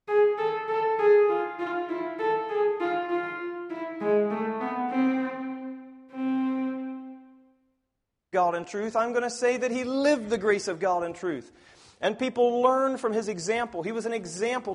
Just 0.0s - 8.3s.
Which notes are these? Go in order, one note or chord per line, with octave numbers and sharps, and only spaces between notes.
G#4
A4
A4
G#4
F4
F4
E4
A4
G#4
F4
F4
E4
G#3
A3
B3
C4
C4